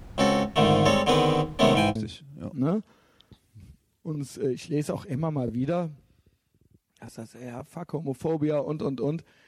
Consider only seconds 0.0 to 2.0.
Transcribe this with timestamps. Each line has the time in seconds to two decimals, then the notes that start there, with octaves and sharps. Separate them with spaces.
0.18 C#2 C4 C#4 F#4 A4
0.56 F2 G#2 D3 D#3 A3
0.86 G3 G#3 C4 A4 C#5
1.07 D3 D#3 B3 C4 G#4 B4
1.59 C3 D#3 G#3 A3 B3 C#4
1.74 G#2 E3 G5 G#5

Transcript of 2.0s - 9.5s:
richtig. Ja. Ne? Und äh, ich lese auch immer mal wieder, das ja fuck Homophobia und und und.